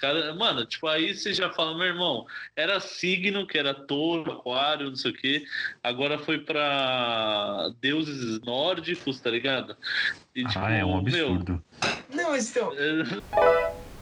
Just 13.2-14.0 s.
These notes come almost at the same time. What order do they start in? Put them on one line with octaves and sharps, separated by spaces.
G#5 D5 B4 E5